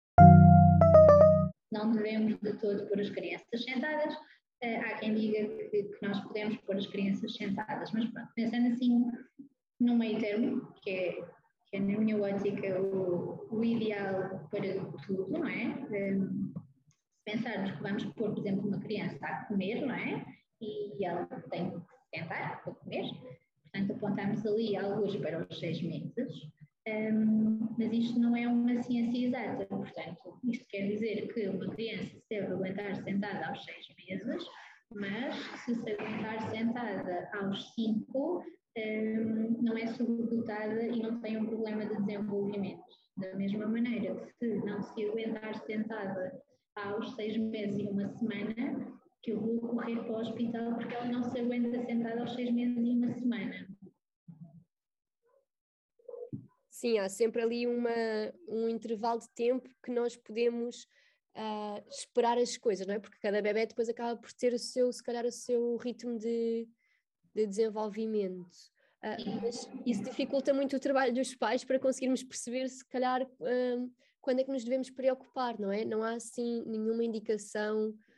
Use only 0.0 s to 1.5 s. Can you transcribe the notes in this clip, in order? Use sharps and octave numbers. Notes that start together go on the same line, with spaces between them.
F#2 D#3 F#3 F5
E5
D#5
D5
D#5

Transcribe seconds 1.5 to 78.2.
não devemos de todo pôr as crianças sentadas, há quem diga que, que, nós podemos pôr as crianças sentadas, mas pronto, pensando assim no meio termo, que é, que é na minha ótica o, o ideal para tudo, não é? Um, pensarmos que vamos pôr, por exemplo, uma criança a comer, não é? E ela tem que sentar para comer, portanto apontamos ali alguns para os seis meses, um, mas isto não é uma ciência exata, portanto, isto quer dizer que uma criança se deve aguentar sentada aos seis meses, mas se se aguentar sentada aos cinco, um, não é sobredotada e não tem um problema de desenvolvimento. Da mesma maneira que se não se aguentar sentada aos seis meses e uma semana que eu vou correr para o hospital porque ela não se aguenta sentada aos seis meses e uma semana. Sim, há sempre ali uma, um intervalo de tempo que nós podemos uh, esperar as coisas, não é? Porque cada bebê depois acaba por ter o seu, se calhar, o seu ritmo de, de desenvolvimento. Uh, mas isso dificulta muito o trabalho dos pais para conseguirmos perceber, se calhar, uh, quando é que nos devemos preocupar, não é? Não há assim nenhuma indicação,